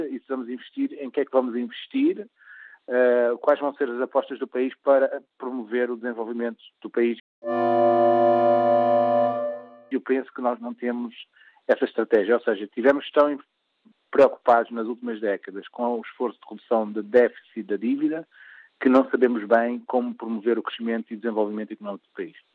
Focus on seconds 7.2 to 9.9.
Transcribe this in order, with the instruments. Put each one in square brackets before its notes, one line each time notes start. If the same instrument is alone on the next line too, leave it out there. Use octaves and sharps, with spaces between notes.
[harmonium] A#2 B3 F4 D5